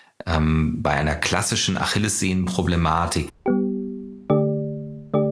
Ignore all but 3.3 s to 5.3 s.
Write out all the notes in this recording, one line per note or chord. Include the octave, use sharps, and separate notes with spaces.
G3 B3 G4
D3 A3 G4 D5
D3 A3 G4 D5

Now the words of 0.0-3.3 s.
ähm, bei einer klassischen Achillessehnenproblematik,